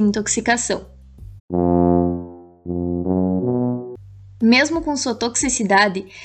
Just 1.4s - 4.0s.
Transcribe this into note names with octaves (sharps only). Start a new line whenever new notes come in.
F2
F2
F#2
B2